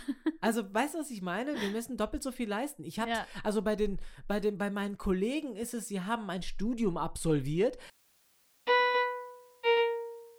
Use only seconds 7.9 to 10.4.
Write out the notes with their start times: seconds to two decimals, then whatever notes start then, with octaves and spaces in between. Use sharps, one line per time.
8.67 B4
9.64 A#4